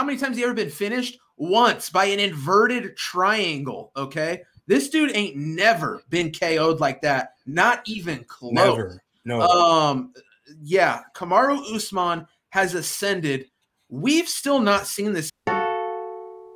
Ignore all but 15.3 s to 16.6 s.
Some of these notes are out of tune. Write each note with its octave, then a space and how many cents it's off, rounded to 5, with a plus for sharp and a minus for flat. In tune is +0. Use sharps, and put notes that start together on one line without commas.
F#4 +0 A4 +0 F5 +0